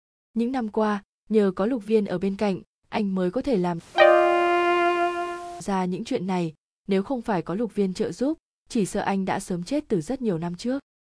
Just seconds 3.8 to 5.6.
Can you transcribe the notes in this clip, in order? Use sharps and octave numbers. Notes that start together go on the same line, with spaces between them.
F4 D5 D#5 G5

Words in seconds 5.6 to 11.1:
ra những chuyện này. Nếu không phải có lục viên trợ giúp chỉ sợ anh đã sớm chết từ rất nhiều năm trước.